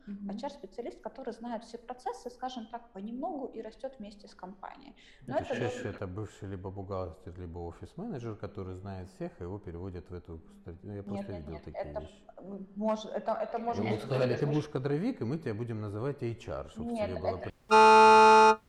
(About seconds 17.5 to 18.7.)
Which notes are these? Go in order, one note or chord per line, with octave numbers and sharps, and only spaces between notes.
A3 D#6 F6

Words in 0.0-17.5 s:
Мгм. HR-специалист, который знает все процессы, скажем так, понемногу и растет вместе с компанией. Но То это есть чаще должен- это бывший либо бухгалтер, либо офис-менеджер, который знает всех, и его переводят в эту... Я просто Нет, нет, видел нет, такие это вещи. может, это, это может Ему быть- сказали, ты будешь кадровик, и мы тебя будем называть HR, чтобы Нет, тебе было это, это